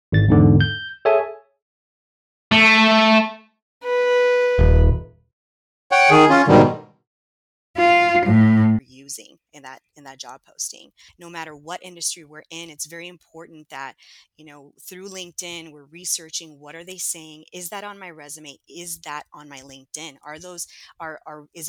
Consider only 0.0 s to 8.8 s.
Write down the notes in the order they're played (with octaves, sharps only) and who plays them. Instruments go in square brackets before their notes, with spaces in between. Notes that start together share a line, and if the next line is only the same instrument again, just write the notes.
[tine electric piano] G#1 A6
E2 G#2 D3
G6
G#4 A4 C#5 E5 G#5
[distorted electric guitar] A3
[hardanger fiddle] B4
[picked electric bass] D#1
[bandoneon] C#5 F#5 G5
D#3 G#4
C#4 F4
G#2 B2 D3 D#3 G3
[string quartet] F4
A2